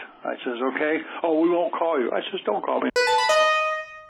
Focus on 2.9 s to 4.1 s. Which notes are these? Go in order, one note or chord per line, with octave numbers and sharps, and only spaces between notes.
B4
A5
B5
D#5